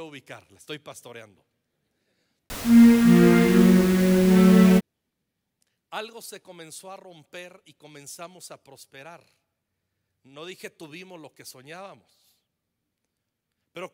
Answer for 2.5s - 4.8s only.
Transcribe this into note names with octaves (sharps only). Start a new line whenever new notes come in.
A#3
F3
F#3
A3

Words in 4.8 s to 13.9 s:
Algo se comenzó a romper y comenzamos a prosperar. No dije tuvimos lo que soñábamos, pero